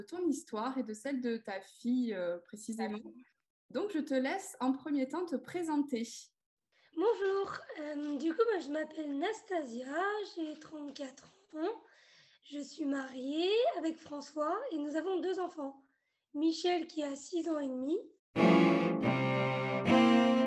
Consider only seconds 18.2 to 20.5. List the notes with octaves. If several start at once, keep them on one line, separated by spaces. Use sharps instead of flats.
E3 F3 G3 A3 C#4
C3 G3
A#3 C4 E4